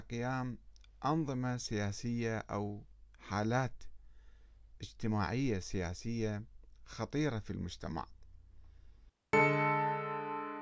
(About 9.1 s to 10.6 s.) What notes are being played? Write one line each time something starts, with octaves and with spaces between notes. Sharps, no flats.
D3 G#3 A4 A5 C#7